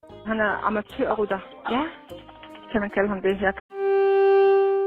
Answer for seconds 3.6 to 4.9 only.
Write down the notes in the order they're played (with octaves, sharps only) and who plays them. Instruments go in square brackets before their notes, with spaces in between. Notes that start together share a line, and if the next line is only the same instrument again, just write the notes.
[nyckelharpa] G4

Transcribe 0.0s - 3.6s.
Han er amatørrytter. Ja. Kan man kalde ham det her?